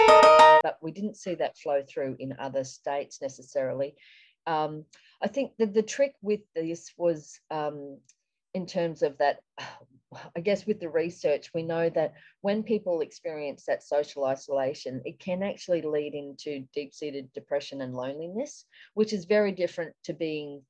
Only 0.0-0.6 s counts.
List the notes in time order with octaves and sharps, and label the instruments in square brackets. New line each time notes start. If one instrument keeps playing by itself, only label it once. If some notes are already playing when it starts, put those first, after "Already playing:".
Already playing: [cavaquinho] A4 [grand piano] A#4
[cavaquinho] D#5
D#5
A#5